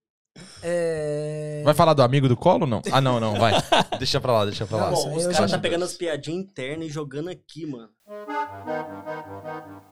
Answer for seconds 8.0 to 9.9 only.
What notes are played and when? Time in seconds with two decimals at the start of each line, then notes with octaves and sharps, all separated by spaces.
8.08 G#3
8.28 D4 G#4
8.47 G2
8.66 D#3 B3 D#4
8.85 G2
9.05 D#3 B3 D#4
9.24 G2
9.43 D#3 B3 D#4
9.63 G2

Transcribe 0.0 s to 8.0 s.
É... Vai falar do amigo do colo, não? Ah, não, não, vai. Deixa pra lá, deixa pra lá. Nossa, Bom, os já- caras tá pegando as piadinhas internas e jogando aqui, mano.